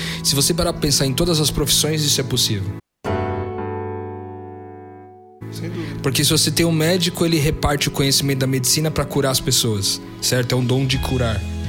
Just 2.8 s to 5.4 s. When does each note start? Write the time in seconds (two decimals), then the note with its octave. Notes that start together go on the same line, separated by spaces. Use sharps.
3.04 F1 G2 A3 F#4 A4 E5
3.58 G2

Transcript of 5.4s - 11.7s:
Sem dúvida. Porque se você tem um médico, ele reparte o conhecimento da medicina para curar as pessoas, certo? É um dom de curar.